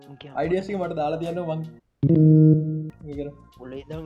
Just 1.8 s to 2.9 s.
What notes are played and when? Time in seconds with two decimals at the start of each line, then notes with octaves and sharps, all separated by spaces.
2.03 C#3
2.09 E3
2.16 D#3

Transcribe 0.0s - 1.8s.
අයිඩියසි මට දාලා තියන්න මං